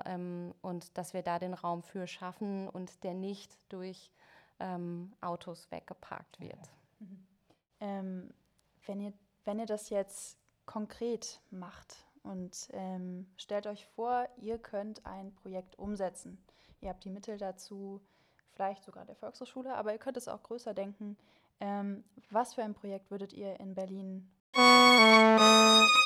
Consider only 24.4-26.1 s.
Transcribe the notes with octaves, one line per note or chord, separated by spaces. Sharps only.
B3 C#6
A3
A3 D#6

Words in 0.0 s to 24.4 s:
ähm, und dass wir da den Raum für schaffen und der nicht durch ähm, Autos weggeparkt wird. Mhm. Ähm, wenn, ihr, wenn ihr das jetzt konkret macht, und ähm, stellt euch vor, ihr könnt ein Projekt umsetzen. Ihr habt die Mittel dazu, vielleicht sogar der Volkshochschule, aber ihr könnt es auch größer denken. Ähm, was für ein Projekt würdet ihr in Berlin